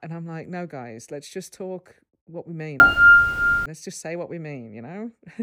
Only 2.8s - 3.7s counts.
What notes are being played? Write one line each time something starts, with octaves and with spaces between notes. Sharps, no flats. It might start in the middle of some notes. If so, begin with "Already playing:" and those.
Already playing: F6